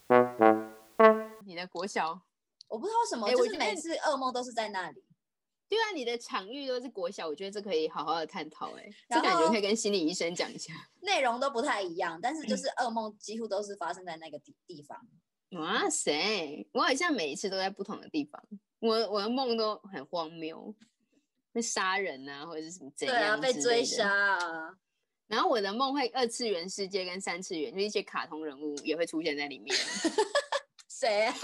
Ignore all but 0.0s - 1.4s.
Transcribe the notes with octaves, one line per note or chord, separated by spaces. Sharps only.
B2
A2
A3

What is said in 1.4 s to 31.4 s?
你的国小，我不知道为什么，就是每次噩梦都是在那里。对啊，你的场域都是国小，我觉得这可以好好的探讨。哎，这感觉可以跟心理医生讲一下。内容都不太一样，但是就是噩梦几乎都是发生在那个地地方。哇塞，我好像每一次都在不同的地方，我我的梦都很荒谬。会杀人啊，或者是什么怎样？对啊，被追杀啊。然后我的梦会二次元世界跟三次元，就一些卡通人物也会出现在里面。谁啊？